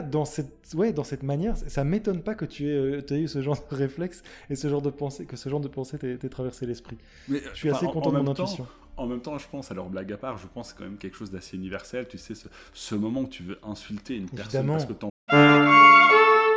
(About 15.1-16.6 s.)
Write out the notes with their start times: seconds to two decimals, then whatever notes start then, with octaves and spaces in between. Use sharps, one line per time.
15.30 D3 F5
15.65 F5 C#6
16.13 A4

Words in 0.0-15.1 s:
dans cette, ouais, dans cette manière, ça m'étonne pas que tu aies, euh, aies, eu ce genre de réflexe et ce genre de pensée, que ce genre de pensée t'ait traversé l'esprit. Je suis assez content de mon intuition. En même temps, je pense, alors blague à part, je pense c'est quand même quelque chose d'assez universel. Tu sais, ce, moment où tu veux insulter une personne parce que t'en